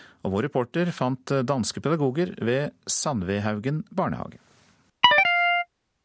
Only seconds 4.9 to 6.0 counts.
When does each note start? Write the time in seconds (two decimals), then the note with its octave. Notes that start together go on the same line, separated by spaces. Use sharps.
5.04 B5
5.11 D5
5.18 G5
5.25 F5